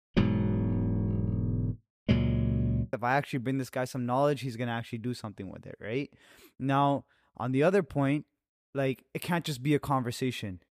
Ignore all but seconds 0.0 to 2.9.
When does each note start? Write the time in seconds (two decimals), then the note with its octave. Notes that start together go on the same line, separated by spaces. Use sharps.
0.17 E1 G#2 B2 F#3
2.09 C#2 A#2 F#3 G#3